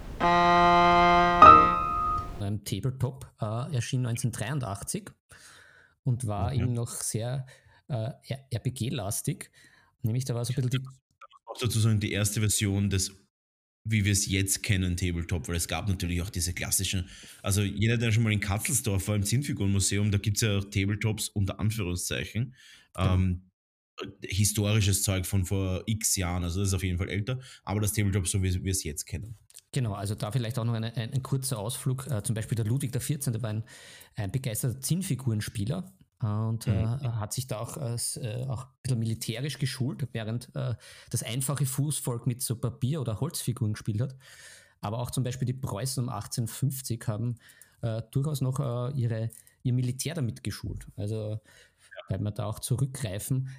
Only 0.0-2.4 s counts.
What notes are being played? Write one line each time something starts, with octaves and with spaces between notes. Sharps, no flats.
F3
D#6 E6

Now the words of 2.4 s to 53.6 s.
einem Tabletop äh, erschien 1983 und war mhm. eben noch sehr äh, RPG-lastig. Nämlich da war so ein bisschen die. Auch dazu sagen, die erste Version des, wie wir es jetzt kennen, Tabletop, weil es gab natürlich auch diese klassischen, also jeder, der schon mal in Katzelsdorf war im Zinnfigurenmuseum, da gibt es ja auch Tabletops unter Anführungszeichen. Genau. Ähm, historisches Zeug von vor x Jahren, also das ist auf jeden Fall älter, aber das Tabletop, so wie wir es jetzt kennen. Genau, also da vielleicht auch noch eine, ein, ein kurzer Ausflug. Äh, zum Beispiel der Ludwig XIV. war ein, ein begeisterter Zinnfigurenspieler und äh, mhm. äh, hat sich da auch, äh, auch ein bisschen militärisch geschult, während äh, das einfache Fußvolk mit so Papier- oder Holzfiguren gespielt hat. Aber auch zum Beispiel die Preußen um 1850 haben durchaus noch ihre, ihr Militär damit geschult. Also weil wir da auch zurückgreifen.